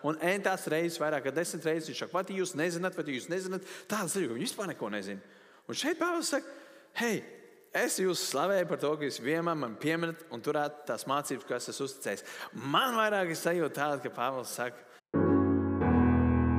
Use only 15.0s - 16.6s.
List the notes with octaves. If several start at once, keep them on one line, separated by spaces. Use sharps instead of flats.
F#2 E3 A3 C#4
E1 E2 E3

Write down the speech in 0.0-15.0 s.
Un entās reizes, vairāk kā desmit reizes, viņš saka, vai jūs nezināt, vai jūs nezināt, tādas lietas, ka viņi vispār neko nezina. Un šeit Pāvils saka, hei, es jūs slavēju par to, ka jūs vienmēr man pieminat un turēt tās mācības, ko es esmu uzticējis. Man vairāk ir sajūta tāda, ka Pāvils saka,